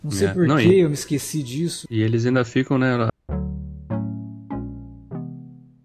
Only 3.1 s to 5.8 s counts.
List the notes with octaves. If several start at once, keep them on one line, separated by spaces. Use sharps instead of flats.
D2 D3 F#3
A2 F#3 A3 C#4
A#1 A#2 F3 G#3 C#4
C3 E3 G#3 B3